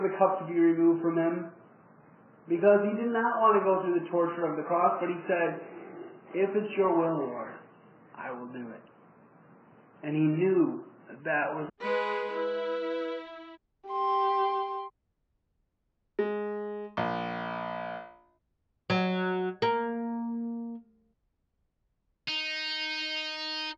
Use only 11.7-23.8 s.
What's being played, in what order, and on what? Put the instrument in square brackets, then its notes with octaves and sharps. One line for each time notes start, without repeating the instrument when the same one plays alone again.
[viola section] G#3 G#4 B4
[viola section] E4 [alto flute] B4
[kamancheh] G4 C6
[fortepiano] G#3
A#1
[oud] F#3
A#3
[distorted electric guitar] D#4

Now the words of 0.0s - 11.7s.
the cup to be removed from him, because he did not want to go through the torture of the cross, but he said, If it's your will, Lord, I will do it. And he knew that that was